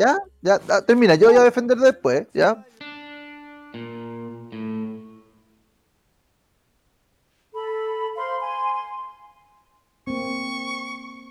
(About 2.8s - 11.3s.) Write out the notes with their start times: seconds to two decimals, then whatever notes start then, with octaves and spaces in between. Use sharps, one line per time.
2.81 D4
3.74 A#2
4.52 A2
7.54 A4 B5
8.17 C5 F5 B5 C6
8.40 G#5 C6
8.75 C6
10.07 A#3 C4 C#6